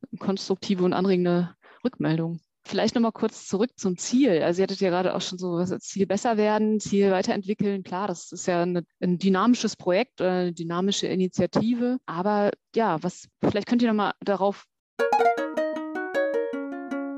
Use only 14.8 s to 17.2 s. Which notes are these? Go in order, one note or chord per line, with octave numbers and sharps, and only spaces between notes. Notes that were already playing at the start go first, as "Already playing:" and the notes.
A#4 C#5
G#5
A#4 F#5
F5
D#4 C#5
D#4 D#5
D#4
F#4
D#4 C#5
A#4
C#4
F4
C#4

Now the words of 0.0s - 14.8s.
konstruktive und anregende Rückmeldung. Vielleicht nochmal kurz zurück zum Ziel. Also ihr hattet ja gerade auch schon so was Ziel besser werden, Ziel weiterentwickeln. Klar, das ist ja eine, ein dynamisches Projekt oder eine dynamische Initiative. Aber ja, was, vielleicht könnt ihr nochmal darauf